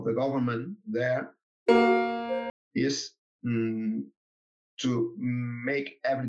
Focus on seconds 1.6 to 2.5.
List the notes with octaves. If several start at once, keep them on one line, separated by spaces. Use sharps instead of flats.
A#3 F#4
C5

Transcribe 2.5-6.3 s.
is mm, to make every